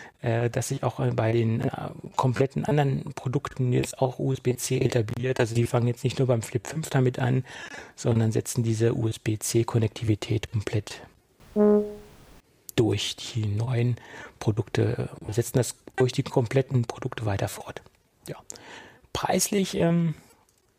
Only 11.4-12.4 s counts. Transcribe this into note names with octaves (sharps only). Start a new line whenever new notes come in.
G#3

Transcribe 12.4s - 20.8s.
durch die neuen Produkte, setzen das durch die kompletten Produkte weiter fort. Ja. Preislich ähm,